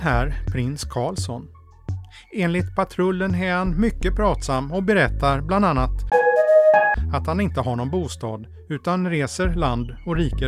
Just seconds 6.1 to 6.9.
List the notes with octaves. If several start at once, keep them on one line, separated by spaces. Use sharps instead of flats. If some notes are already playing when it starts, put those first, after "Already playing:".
B4 G#5
D#5
D#5
G#5